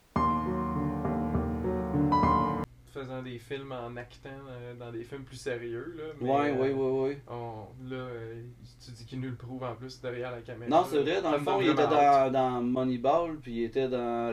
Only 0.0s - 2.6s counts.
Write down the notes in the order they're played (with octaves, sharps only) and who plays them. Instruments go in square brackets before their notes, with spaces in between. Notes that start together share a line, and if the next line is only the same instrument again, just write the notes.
[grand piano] D#2 C6
F#3
D3
D#2
D#2
F#3
D3
B5
D#2 C6